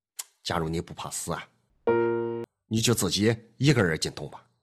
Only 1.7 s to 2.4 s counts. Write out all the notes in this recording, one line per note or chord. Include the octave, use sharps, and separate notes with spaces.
A#2 A#4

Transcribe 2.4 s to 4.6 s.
你就自己一个人进洞吧。